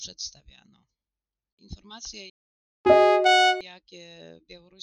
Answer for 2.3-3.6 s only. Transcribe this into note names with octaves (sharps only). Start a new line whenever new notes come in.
F#4 G#4 D#5
F#5